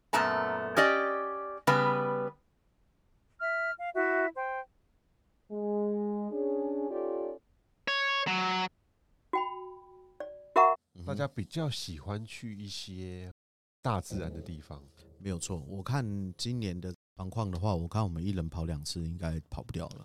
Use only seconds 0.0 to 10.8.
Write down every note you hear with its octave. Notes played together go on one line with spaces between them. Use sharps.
F#2 A#2 A3 B3 A5 A#5
C#4 G4 D5 D#5
C#3 G3 B3 B4
E5 F6
F5
E4 F#4 E5
C5 G5
G#3
C#4 D4 G#4
C#4 D#4 F4 G4 A4 D5
C#5
F#3
F#4 G5 B5
D5
F#4 A#4 E5 F#5 A#5 C#6